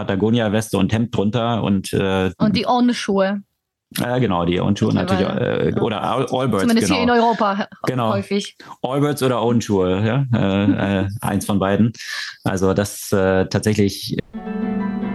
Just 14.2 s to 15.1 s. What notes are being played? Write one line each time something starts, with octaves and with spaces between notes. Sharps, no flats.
F#3 A3
G3 A4
A#2 E3 A#3 B3
G4 B5
D2 B2 G3 D4 F4 A4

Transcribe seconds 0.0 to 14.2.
Patagonia Weste und Hemd drunter und äh, und die ohne Schuhe. Ja, genau, die Onschuhe natürlich. Äh, ja. Oder Allbirds. Zumindest genau. hier in Europa genau. häufig. Allbirds oder Onschuhe, ja. Äh, äh, eins von beiden. Also das äh, tatsächlich,